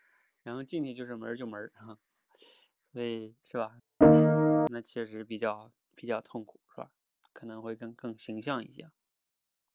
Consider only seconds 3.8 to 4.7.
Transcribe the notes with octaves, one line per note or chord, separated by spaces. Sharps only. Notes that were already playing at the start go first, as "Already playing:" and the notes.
D#3 A#3 D#4